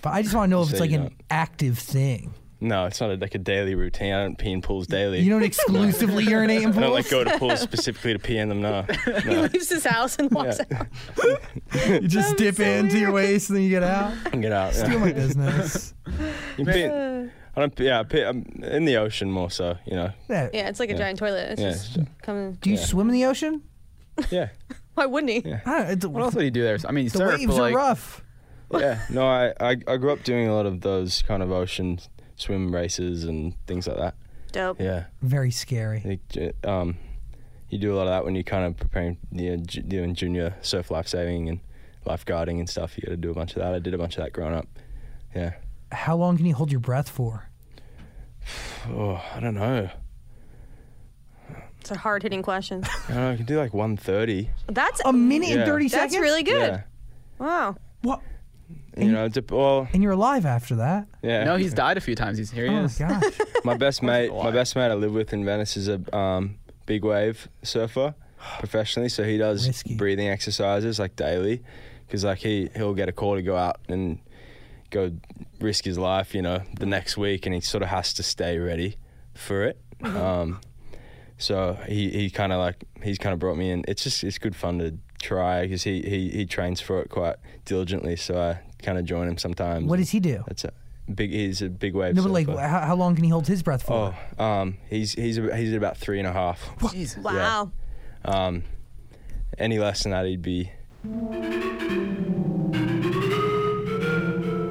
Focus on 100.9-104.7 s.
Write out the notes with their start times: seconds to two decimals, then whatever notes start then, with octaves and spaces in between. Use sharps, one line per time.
101.04 A3
101.13 A#3
101.18 A3
101.32 F4
101.42 E4
101.51 F4
101.61 F#4
101.80 E4
101.89 G3 F4
102.03 G3
102.11 F#3
102.19 F3
102.27 F#3
102.37 D#3
102.46 E3
102.60 D#3
102.74 B2 D#4
102.88 E4
103.02 C#3 F4
103.12 F#4
103.21 G4
103.30 G#4
103.87 F#3 A4
104.01 E3 A#4
104.15 F3
104.29 F3
104.43 F3 A4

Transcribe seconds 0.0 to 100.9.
But I just want to know if Say it's like you an don't. active thing. No, it's not a, like a daily routine. I don't pee in pools daily. You don't exclusively urinate in I don't like go to pools specifically to pee in them. No, he no. leaves his house and walks Yeah. out. You just dip so into your waist and then you get out. Get out. Steal Yeah. my business. You pee in- I don't. pee- Yeah, I pee, I'm in the ocean more so. You know. Yeah. Yeah, it's like a Yeah. giant toilet. It's Yeah, just it's- coming. Do you Yeah. swim in the ocean? Yeah. Why wouldn't he? Yeah. I don't, it's, What else would he do there? I mean, the surf, waves but like, are rough. yeah. No, I, I I grew up doing a lot of those kind of ocean swim races and things like that. Dope. Yeah. Very scary. Like, um, you do a lot of that when you're kind of preparing, you know, ju- doing junior surf lifesaving and lifeguarding and stuff. You got to do a bunch of that. I did a bunch of that growing up. Yeah. How long can you hold your breath for? Oh, I don't know. It's a hard hitting question. I don't know. I can do like 130. That's A minute and Yeah. 30 that's seconds? really good. Yeah. Wow. What? You know, it's a, well, And you're alive after that? yeah. no, he's died a few times. He's here. He Oh, is. gosh. my best mate, my best mate I live with in Venice is a um, big wave surfer professionally. So he does Risky. breathing exercises like daily, because like he he'll get a call to go out and go risk his life, you know, the next week, and he sort of has to stay ready for it. Um, so he, he kind of like he's kind of brought me in. It's just it's good fun to try because he, he he trains for it quite diligently. So I kind of join him sometimes. What does he do? That's a big. He's a big wave. No, but like, surfer. how, how long can he hold his breath for? Oh, um, he's he's ab- he's at about three and a half. Jesus. Wow. Um, any less than that, he'd be